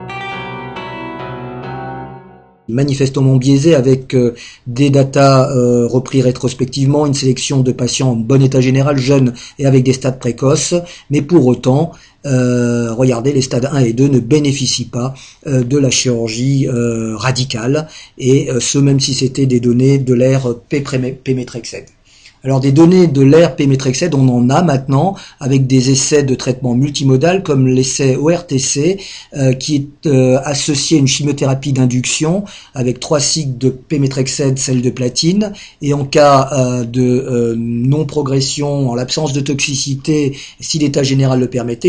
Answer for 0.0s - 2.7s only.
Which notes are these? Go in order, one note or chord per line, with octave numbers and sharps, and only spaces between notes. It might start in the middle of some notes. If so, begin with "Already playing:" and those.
Already playing: C2 B2 F#3
G4
G4
C2 B2 F#3
C2 B2 F#3 E4
C2 B2 F#3
C2 C3 F#3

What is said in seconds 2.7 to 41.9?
manifestement biaisée avec des datas repris rétrospectivement, une sélection de patients en bon état général, jeunes et avec des stades précoces, mais pour autant, euh, regardez, les stades 1 et 2 ne bénéficient pas euh, de la chirurgie euh, radicale, et ce même si c'était des données de l'ère P-métrexède. Alors des données de l'ère Pémétrexed, on en a maintenant avec des essais de traitement multimodal comme l'essai ORTC euh, qui est euh, associé à une chimiothérapie d'induction avec trois cycles de Pémétrexed, celle de platine, et en cas euh, de non-progression, en l'absence de toxicité, si l'état général le permettait,